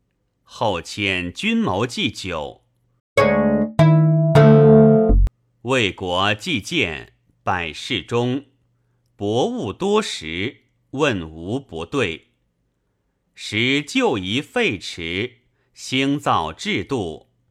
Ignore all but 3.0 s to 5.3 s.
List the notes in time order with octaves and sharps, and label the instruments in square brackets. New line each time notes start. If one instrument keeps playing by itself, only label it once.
[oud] D2 G#3 C#5
[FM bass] D#3 [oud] E4
[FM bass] D3 [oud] F3 A3
[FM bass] F#1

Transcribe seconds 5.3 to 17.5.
为国祭剑，百事中，博物多识，问无不对。时旧仪废弛，兴造制度，